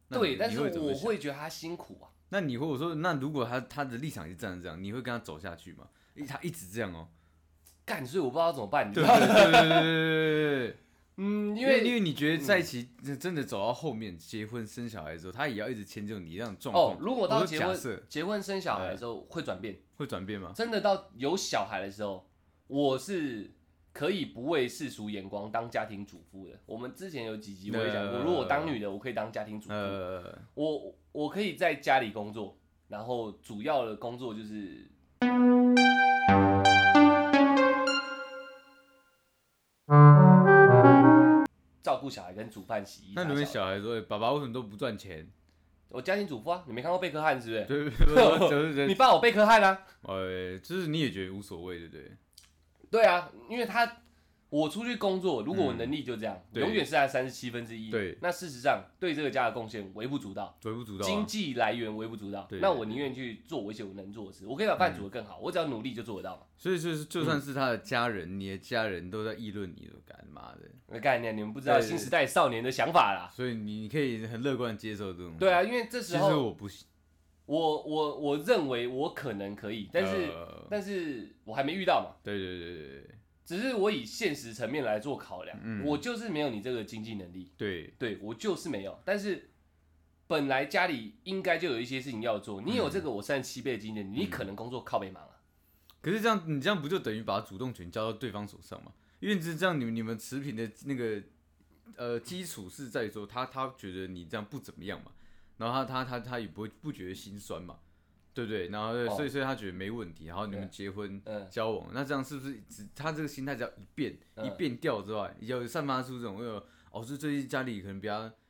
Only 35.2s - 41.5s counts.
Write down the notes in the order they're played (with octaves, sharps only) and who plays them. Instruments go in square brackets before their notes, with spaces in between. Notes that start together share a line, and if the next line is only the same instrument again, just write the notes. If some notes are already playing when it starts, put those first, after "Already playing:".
[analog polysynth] B3
G5
G2
G5
D4
C#4
C5
F6
[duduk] D3
F#3
G4
B2
C#4
D#4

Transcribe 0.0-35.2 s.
那对，但是我你会觉得他辛苦啊。那你会我说，那如果他他的立场是站成这样，你会跟他走下去吗？因为他一直这样哦、干，所以我不知道怎么办，你知对道吗？对对对对对对。嗯，因因为因为为你觉得在一起真的走到后面结婚生小孩之后，他也要一直迁就你这样的状况。，哦如果到结婚结婚生小孩的时候会转变，会转变吗？真的到有小孩的时候，我是可以不为世俗眼光当家庭主妇的。我们之前有几集我也讲过，呃如果我当女的，我可以当家庭主妇。呃，我我可以在家里工作，然后主要的工作就是